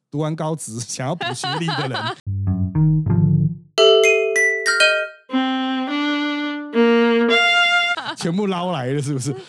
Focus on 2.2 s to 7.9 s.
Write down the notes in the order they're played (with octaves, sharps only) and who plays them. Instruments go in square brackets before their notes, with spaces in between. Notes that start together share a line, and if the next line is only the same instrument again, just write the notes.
[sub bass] G2
[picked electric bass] F#2
[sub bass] F#1 [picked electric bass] D#3
[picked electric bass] G#1 F3 [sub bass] C3
[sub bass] D3
[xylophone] G4 A4 E5
C7 D#7
B6
F6 G6 A#6
D#5 F6 G6 D#7 G7
[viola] C4
D4
A#3
F5